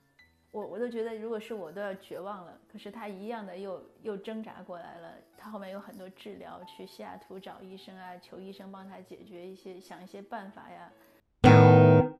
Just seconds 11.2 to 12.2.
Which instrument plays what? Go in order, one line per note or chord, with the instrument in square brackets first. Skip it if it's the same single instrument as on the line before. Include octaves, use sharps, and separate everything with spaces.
[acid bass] A2 [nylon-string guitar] D#3 B3